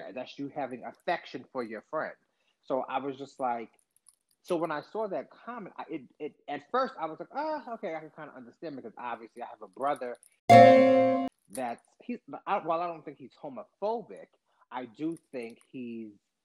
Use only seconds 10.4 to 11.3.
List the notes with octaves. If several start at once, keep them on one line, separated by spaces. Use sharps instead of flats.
C4 C#5 F5